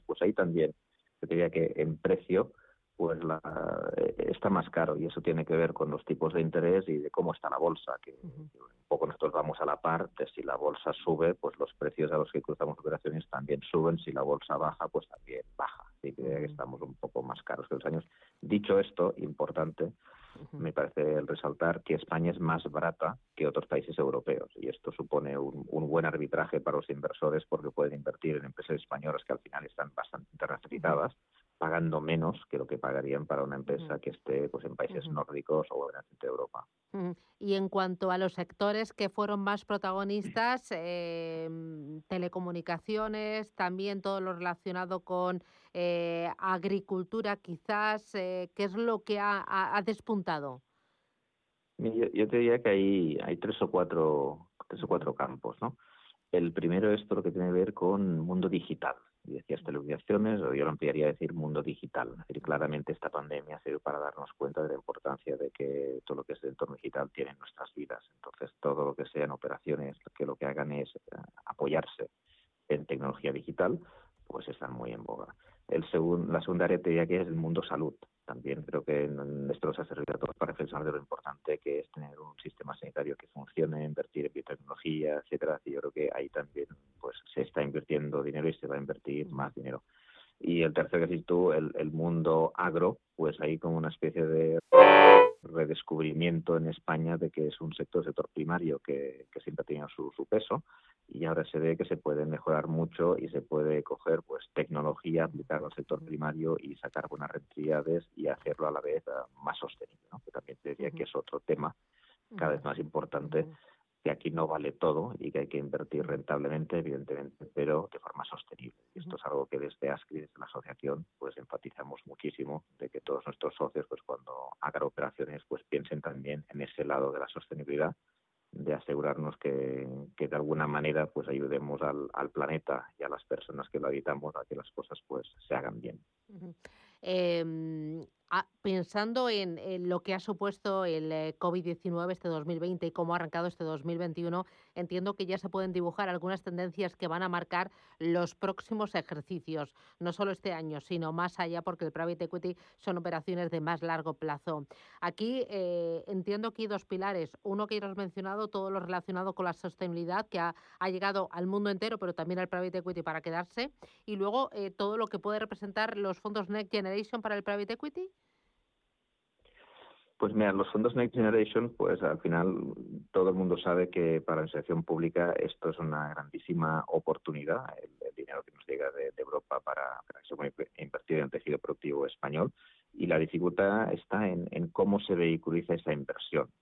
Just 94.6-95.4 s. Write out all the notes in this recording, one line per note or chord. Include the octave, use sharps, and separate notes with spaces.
G2 D3 F#3 A#4 C5
A4 B4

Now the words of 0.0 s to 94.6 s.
pues ahí también yo diría que en precio pues la, eh, está más caro y eso tiene que ver con los tipos de interés y de cómo está la bolsa, que uh -huh. un poco nosotros vamos a la par de si la bolsa sube, pues los precios a los que cruzamos operaciones también suben, si la bolsa baja, pues también baja, así que, estamos un poco más caros que los años. Dicho esto, importante, me parece el resaltar que España es más barata que otros países europeos. Y esto supone un, un buen arbitraje para los inversores porque pueden invertir en empresas españolas que al final están bastante internacionalizadas pagando menos que lo que pagarían para una empresa que esté pues en países uh -huh. nórdicos o en el centro de Europa. Uh -huh. Y en cuanto a los sectores que fueron más protagonistas, eh, telecomunicaciones, también todo lo relacionado con eh, agricultura, quizás, eh, ¿qué es lo que ha, ha, ha despuntado? Yo, yo, te diría que hay, hay tres o cuatro tres o cuatro campos, ¿no? El primero es todo lo que tiene que ver con mundo digital y decías telecomunicaciones, o yo lo ampliaría a decir mundo digital. Es decir, claramente esta pandemia ha sido para darnos cuenta de la importancia de que todo lo que es el entorno digital tiene en nuestras vidas. Entonces, todo lo que sean operaciones que lo que hagan es uh, apoyarse en tecnología digital, pues están muy en boga. El segun, la segunda área te diría que es el mundo salud. También creo que esto nos ha servido a todos para reflexionar de lo importante que es tener un sistema sanitario que funcione, invertir en biotecnología, etcétera. Y yo creo que ahí también pues se está invirtiendo dinero y se va a invertir más dinero. Y el tercero que tú, el, el mundo agro, pues hay como una especie de